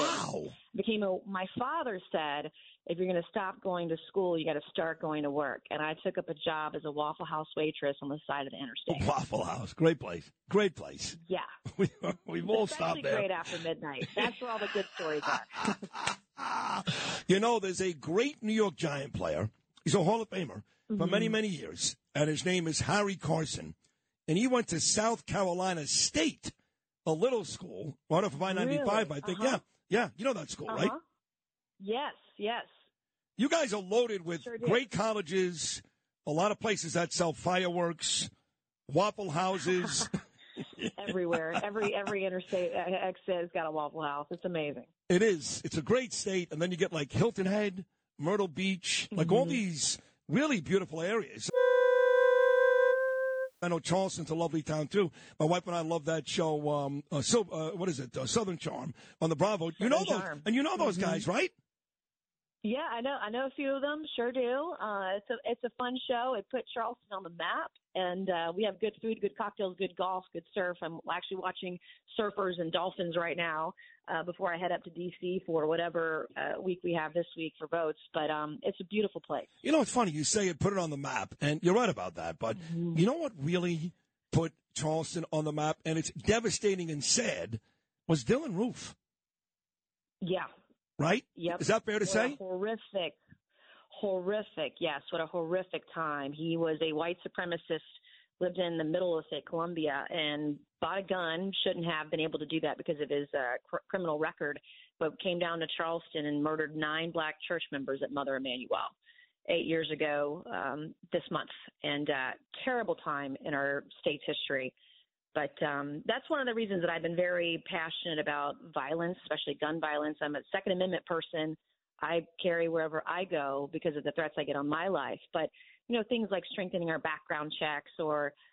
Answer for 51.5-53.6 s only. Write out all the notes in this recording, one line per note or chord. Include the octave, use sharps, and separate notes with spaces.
B4 C5